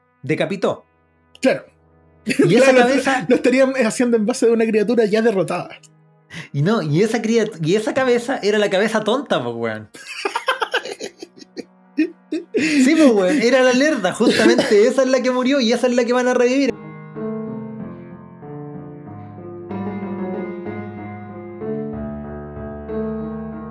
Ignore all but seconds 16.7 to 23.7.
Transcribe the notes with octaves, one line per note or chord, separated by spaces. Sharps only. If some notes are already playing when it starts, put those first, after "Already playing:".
Already playing: D#3 G#3
D#3
D#3 A3
C3
F2
F2
D3
F2
G#2
F3
G#2 G3
G#3
F3 G3
F#3
F3 G#3
G#2 G#3
G#2
F3
D3 A3
D2
D2
D2
D#3 A3
D#3
D#3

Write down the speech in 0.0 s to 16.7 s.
Decapitó. Claro. Y esa cabeza. Lo estarían haciendo en base de una criatura ya derrotada. Y no, y esa, y esa cabeza era la cabeza tonta, pues, weón. Sí, pues, weón, era la lerda, justamente esa es la que murió y esa es la que van a revivir.